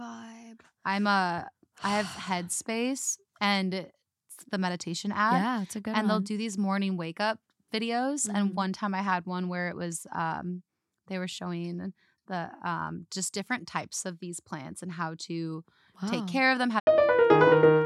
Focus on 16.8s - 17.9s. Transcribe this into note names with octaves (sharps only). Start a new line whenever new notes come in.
D#5
D5
B4
A#4
D#3 G#4
B4
D#3 A#4
D#3 A#4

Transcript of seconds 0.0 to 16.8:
vibe. I'm a. I have Headspace and it's the meditation app. yeah, it's a good and one. they'll do these morning wake up videos. Mhm. And one time I had one where it was um they were showing the um just different types of these plants and how to take care of them, how